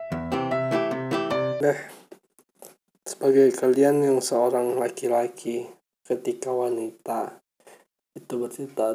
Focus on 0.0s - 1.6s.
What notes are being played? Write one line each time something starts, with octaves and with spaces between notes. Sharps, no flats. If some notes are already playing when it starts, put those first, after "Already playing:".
Already playing: E5
E2
C3 E3 C4 G4
C3 E5
E3 A3 E4 G4
C3
E3 A3 E4 G4
C3 D5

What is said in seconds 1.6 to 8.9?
deh sebagai kalian yang seorang laki-laki ketika wanita itu bercerita